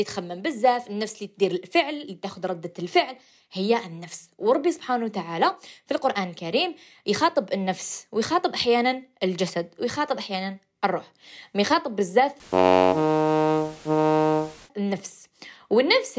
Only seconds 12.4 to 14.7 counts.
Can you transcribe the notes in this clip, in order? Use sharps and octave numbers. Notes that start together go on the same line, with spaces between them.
F#2
D#3
D#3